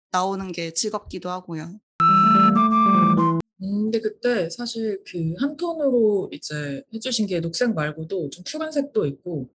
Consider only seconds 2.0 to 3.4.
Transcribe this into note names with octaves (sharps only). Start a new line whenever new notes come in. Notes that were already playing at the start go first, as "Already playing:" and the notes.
Already playing: E3 E6
G3
A3
G3
A#3
A3 D6
D6
G3
F3
E3
E3 C6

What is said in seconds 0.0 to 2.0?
나오는 게 즐겁기도 하고요.